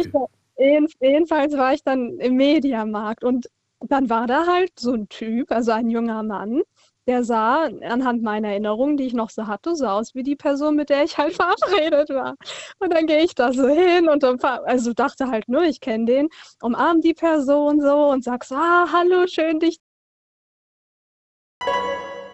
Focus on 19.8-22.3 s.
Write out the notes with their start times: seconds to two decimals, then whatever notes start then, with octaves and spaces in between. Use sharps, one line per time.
21.61 B5
21.67 C#5
21.73 B5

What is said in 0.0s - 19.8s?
ich da, jedenfalls war ich dann im Mediamarkt und dann war da halt so ein Typ, also ein junger Mann, der sah anhand meiner Erinnerungen, die ich noch so hatte, so aus wie die Person, mit der ich halt verabredet war. Und dann gehe ich da so hin und also dachte halt nur, ich kenne den, umarm die Person so und sag so, ah, hallo, schön dich